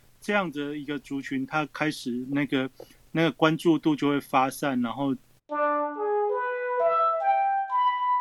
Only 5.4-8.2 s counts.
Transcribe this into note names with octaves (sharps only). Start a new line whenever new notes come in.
D4
G#4
B4
E5
G5
B5